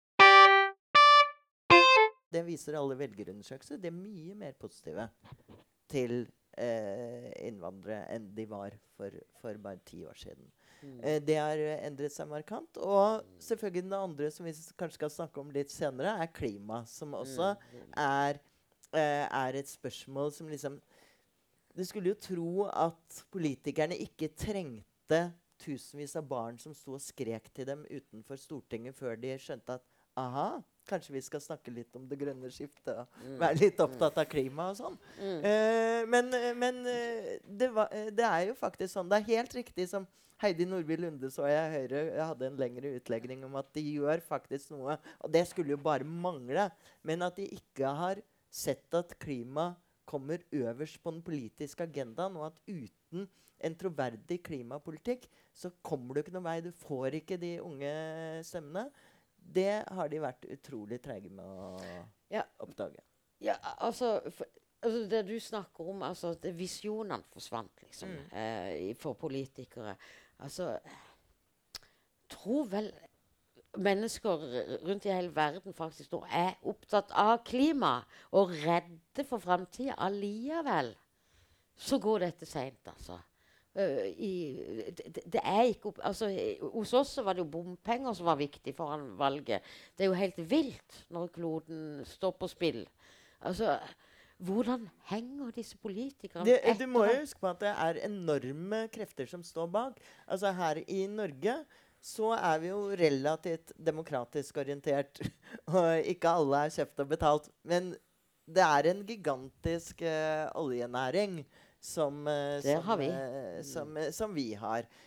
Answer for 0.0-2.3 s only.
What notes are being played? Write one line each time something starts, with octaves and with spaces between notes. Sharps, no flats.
G4 D5
D5
F4 C5
A4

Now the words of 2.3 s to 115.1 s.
Det viser alle velgerundersøkelser. De er mye mer positive til innvandrere enn de var for, for bare ti år siden. Mm. Eh, det har endret seg markant. Og selvfølgelig det andre som vi kanskje skal snakke om litt senere, er klima. Som også mm. er, eh, er et spørsmål som liksom Du skulle jo tro at politikerne ikke trengte tusenvis av barn som sto og skrek til dem utenfor Stortinget før de skjønte at aha, Kanskje vi skal snakke litt om det grønne skiftet og mm. være litt opptatt av klima og sånn. Mm. Uh, men, men uh, det, var, uh, det, er jo faktisk sånn. Det er helt riktig som Heidi Nordby Lunde så jeg Høyre jeg hadde en lengre utlegning om at de gjør faktisk noe. Og det skulle jo bare mangle. Men at de ikke har sett at klima kommer øverst på den politiske agendaen, og at uten en troverdig klimapolitikk så kommer du ikke noen vei. Du får ikke de unge stemmene. Det har de vært utrolig treige med å ja. oppdage. Ja, altså, for, altså, Det du snakker om, altså Visjonene forsvant, liksom, mm. eh, for politikere. Altså Tror vel mennesker rundt i hele verden faktisk nå er opptatt av klima og redde for framtida. Allikevel så går dette seint, altså. Uh, i, det, det, er ikke altså, Hos oss var det jo bompenger som var viktig foran valget. Det er jo helt vilt når kloden står på spill. Altså, hvordan henger disse politikerne det, etter? Du må jo huske på at det er enorme krefter som står bak. Altså Her i Norge så er vi jo relativt demokratisk orientert. Og ikke alle er kjøpt og betalt. Men det er en gigantisk uh, oljenæring som, eh, som, vi. Eh, som, eh, som, vi har.